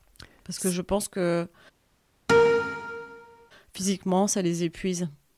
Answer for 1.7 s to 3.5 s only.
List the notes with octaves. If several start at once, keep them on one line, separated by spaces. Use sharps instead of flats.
A#4